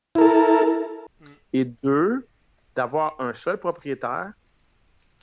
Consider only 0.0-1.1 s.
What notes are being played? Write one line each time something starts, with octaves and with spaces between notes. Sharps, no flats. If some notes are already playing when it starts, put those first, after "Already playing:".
E4 A4 A#4